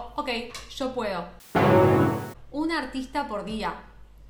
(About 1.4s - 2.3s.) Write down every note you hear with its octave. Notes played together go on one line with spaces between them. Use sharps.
G1 C#2 A2 E3 F#3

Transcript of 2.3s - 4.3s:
Un artista por día.